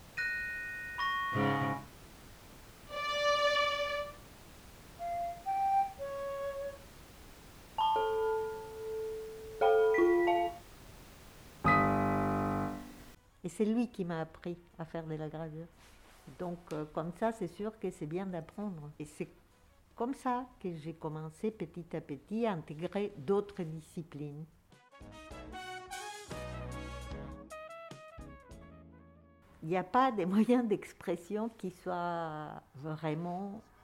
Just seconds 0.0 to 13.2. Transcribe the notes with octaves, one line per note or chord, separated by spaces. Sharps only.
F#6 A#6 D#7
B5 C#6 A#6
G#2 C#3
D5
F5
G5
C#5
A5 B5
A4
A4 F5 G5 B5
F4 B6
F5 A5
G1 D#6 B6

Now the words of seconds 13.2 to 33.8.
Et c'est lui qui m'a appris à faire de la gravure. Donc euh, comme ça, c'est sûr que c'est bien d'apprendre. Et c'est comme ça que j'ai commencé petit à petit à intégrer d'autres disciplines. Il n'y a pas de moyen d'expression qui soit vraiment